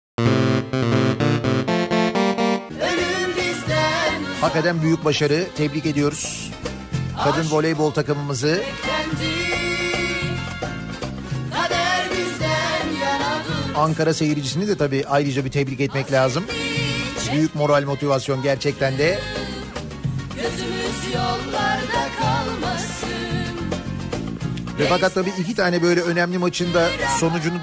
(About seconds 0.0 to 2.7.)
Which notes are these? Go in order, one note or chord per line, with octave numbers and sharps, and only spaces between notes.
A#2
A2 C3
C3
A#2
A2 C3
A#2 D3
A2 C3
F3 A3
F3 A3
G3 A#3
G3 A#3